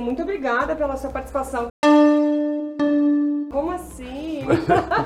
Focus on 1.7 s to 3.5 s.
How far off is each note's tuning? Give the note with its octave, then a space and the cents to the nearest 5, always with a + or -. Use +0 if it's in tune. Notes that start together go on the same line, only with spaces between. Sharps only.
D4 +20
D4 -10